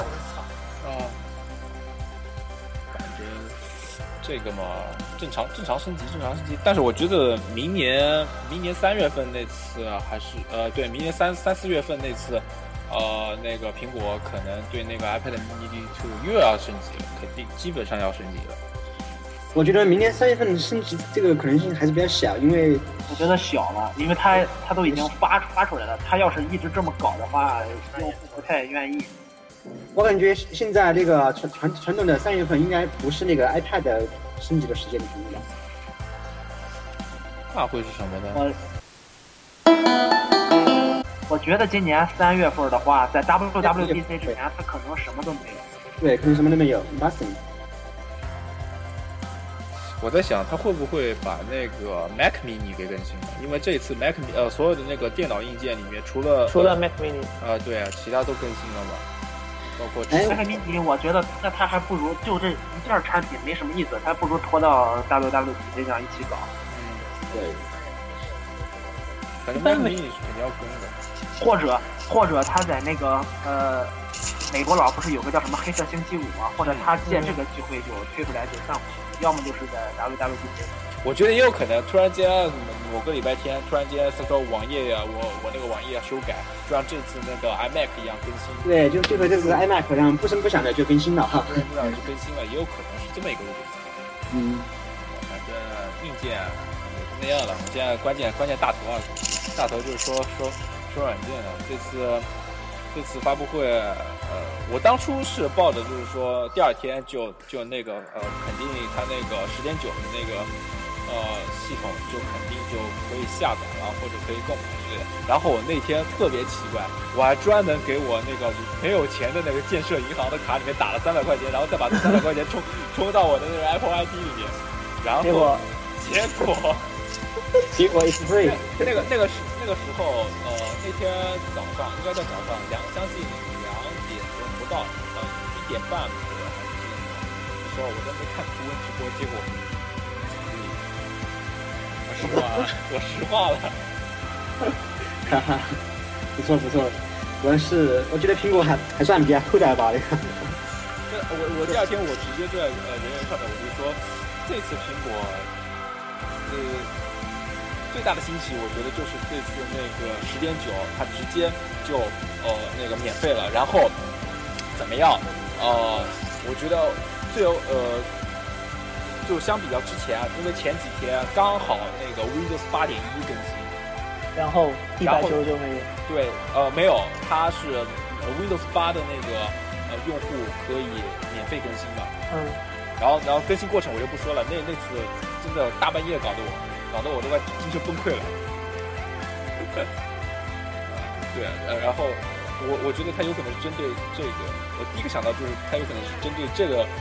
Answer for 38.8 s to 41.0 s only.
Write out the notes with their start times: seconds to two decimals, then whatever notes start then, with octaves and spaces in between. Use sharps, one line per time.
39.66 E4
39.86 B3
40.11 A5
40.32 G4
40.51 E3
40.67 C4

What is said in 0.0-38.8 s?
啊，感觉这个嘛，正常正常升级，正常升级。但是我觉得明年明年三月份那次啊还是呃，对，明年三三四月份那次，呃，那个苹果可能对那个 iPad mini 2又要升级了，肯定基本上要升级了。我觉得明年三月份升级这个可能性还是比较小，因为我觉得小了，因为它它都已经发发出来了，它要是一直这么搞的话，用户不太愿意。我感觉现在这个传传传统的三月份应该不是那个 iPad 升级的时间了。那会是什么呢？